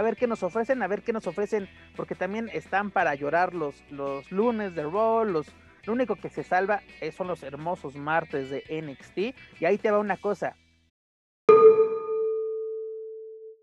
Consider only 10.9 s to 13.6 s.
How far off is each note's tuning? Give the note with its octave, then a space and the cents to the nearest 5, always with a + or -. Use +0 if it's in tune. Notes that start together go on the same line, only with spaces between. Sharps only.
A4 +5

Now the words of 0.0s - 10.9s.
ver qué nos ofrecen, a ver qué nos ofrecen, porque también están para llorar los, los lunes de Raw, los. Lo único que se salva son los hermosos martes de NXT. Y ahí te va una cosa.